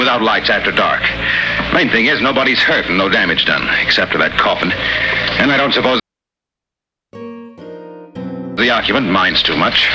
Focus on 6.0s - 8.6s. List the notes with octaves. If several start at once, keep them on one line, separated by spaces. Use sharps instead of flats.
A#3 C#5
F3 D4 D#4 A#4
F#2 B2 E3 F#3 C4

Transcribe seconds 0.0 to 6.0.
without lights after dark. Main thing is, nobody's hurt and no damage done, except for that coffin. And I don't suppose